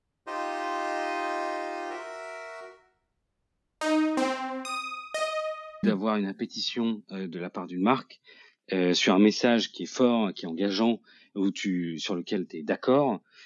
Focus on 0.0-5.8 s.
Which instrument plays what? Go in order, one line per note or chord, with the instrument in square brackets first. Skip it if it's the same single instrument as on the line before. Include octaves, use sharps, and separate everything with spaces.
[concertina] D#4 F4 G4 C5 D#5
F#4 A#4 E5
[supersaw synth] D#4
C4
D#6
D#5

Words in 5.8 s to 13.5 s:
d'avoir une répétition euh, de la part d'une marque euh, sur un message qui est fort, qui est engageant, où tu, sur lequel tu es d'accord,